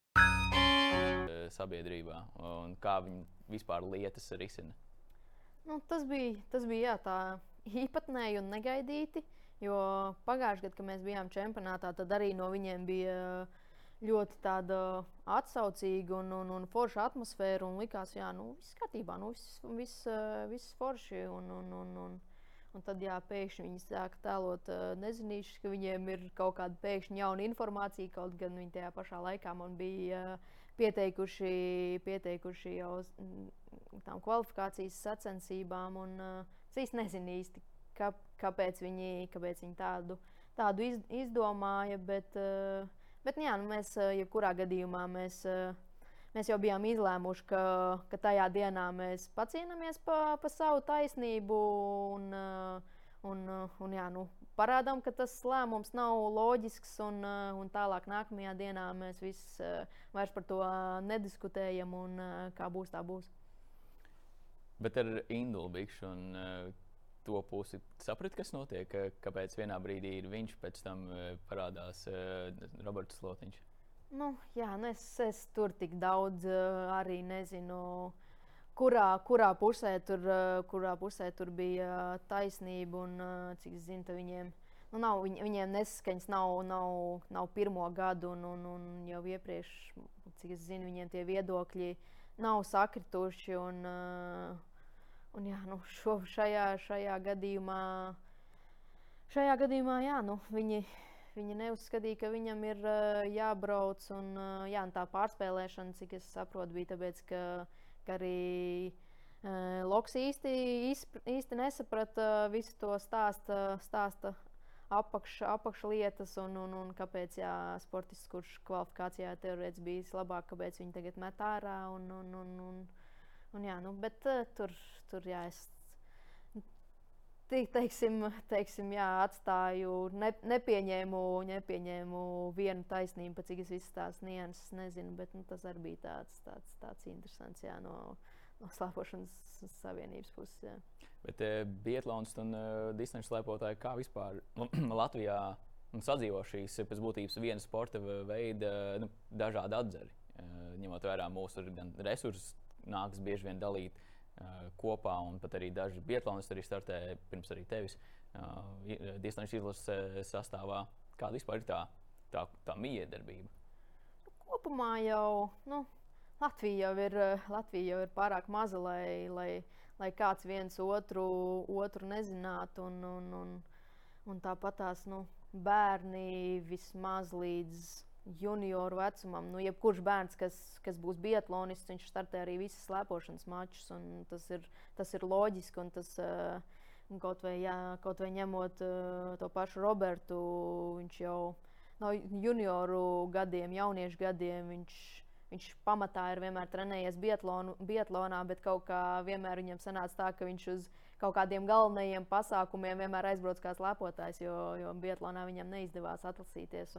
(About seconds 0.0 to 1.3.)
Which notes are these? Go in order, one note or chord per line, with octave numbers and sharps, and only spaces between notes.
A#1 F#2 A#5 D#6 E6 F#6 G#6
C#4 D5 C6
G1 F#3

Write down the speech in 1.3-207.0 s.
sabiedrībā, un kā viņi vispār lietas risina? Nu, tas bija, tas bija jā, tā īpatnēji un negaidīti. Jo pagājušajā gadā, kad mēs bijām čempionātā, tad arī no viņiem bija ļoti tāda atsaucīga un, un, un forša atmosfēra. Un likās, ka nu, viss kārtībā, nu, viss, viss, viss forši. Un, un, un, un, Un tad, jā, pēkšņi viņi sāk tēlot uh, nezinīšus, ka viņiem ir kaut kāda pēkšņa jauna informācija. Kaut gan viņi tajā pašā laikā man bija uh, pieteikuši, pieteikuši jau tām kvalifikācijas sacensībām. Un, uh, es īsti nezinu īsti, kā, kāpēc, viņi, kāpēc viņi tādu, tādu iz, izdomāja. Bet, uh, bet jā, nu, mēs jebkurā gadījumā mēs. Uh, mēs jau bijām izlēmuši, ka, ka tajā dienā mēs pacīnāmies pa, pa savu taisnību. Un, uh, un, uh, un, jā, nu, parādām, ka tas lēmums nav loģisks, un, uh, un tālāk nākamajā dienā mēs visi vairs par to nediskutējam, un kā būs, tā būs. Bet ar Indulu Bikšu un to pusi sapratu, kas notiek, kāpēc vienā brīdī ir viņš, pēc tam parādās Roberts Lotiņš. Nu, jā, nu es, es tur tik daudz uh, arī nezinu. Kurā, kurā, pusē tur, uh, kurā pusē tur bija taisnība un cik es zinu, viņiem, nu, nav, viņ, viņiem nesaskaņas nav, nav, nav pirmo gadu, un, un, un jau iepriekš, cik es zinu, viņiem tie viedokļi nav sakrituši. Un, un, jā, nu, šo, šajā, šajā gadījumā, šajā gadījumā jā, nu, viņi Viņa neuzskatīja, ka viņam ir jābrauc. Un, jā, un tā pārspēlēšana, cik es saprotu, bija tāpēc, ka, ka arī Loks īsti, īsti nesaprata visu to stāsta, stāsta apakš, apakšlietas un, un, un kāpēc jā, sportists, kurš kvalifikācijā teorētiski bijis labāk, kāpēc viņi tagad met ārā. Un, un, un, un, un, jā, nu, bet tur, tur jā, es teiksim, teiksim, jā, atstāju, ne, nepieņēmu, nepieņēmu vienu taisnību, cik es visas tās nianses nezinu, bet nu, tas arī bija tāds, tāds, tāds interesants jā, no, no slēpošanas savienības puses. Jā. Bet e, Bietlāns un e, distanču slēpotāji kā vispār nu, Latvijā nu, sadzīvo šīs pēc būtības viena sporta veida nu, dažādi atzari, e, ņemot vērā mūsu resursus, nākas bieži vien dalīt kopā, un pat arī daži biatlonisti arī startē pirms arī tevis distanču izlases sastāvā. Kāda vispār ir tā, tā, tā miedarbība? Kopumā jau nu, Latvija, jau ir, Latvija jau ir pārāk maza, lai, lai, lai kāds viens otru, otru nezinātu. Un, un, un, un tāpat tās nu, bērni vismaz līdz junioru vecumam. Nu, jebkurš bērns, kas, kas būs biatlonists, viņš startē arī visas slēpošanas mačus. Tas ir, tas ir loģiski. Tas, uh, kaut, vai, jā, kaut vai ņemot uh, to pašu Robertu, viņš jau no junioru gadiem, jauniešu gadiem. Viņš, viņš pamatā ir vienmēr trenējies biatlonu, biatlonā, bet kaut kā vienmēr viņam sanāca tā, ka viņš uz kaut kādiem galvenajiem pasākumiem vienmēr aizbrauc kā lepotājs, jo, jo biatlonā viņam neizdevās atlasīties.